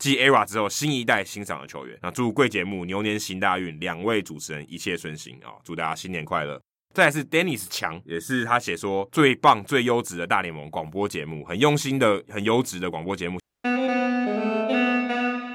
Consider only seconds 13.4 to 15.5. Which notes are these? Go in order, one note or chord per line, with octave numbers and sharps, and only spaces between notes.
B3
C4
B3
G#3
A3
C4
B3
B3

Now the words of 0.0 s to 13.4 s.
继 ERA 之后，新一代欣赏的球员。那祝贵节目牛年行大运，两位主持人一切顺心啊！祝大家新年快乐。再来是 Dennis 强，也是他写说最棒、最优质的大联盟广播节目，很用心的、很优质的广播节目。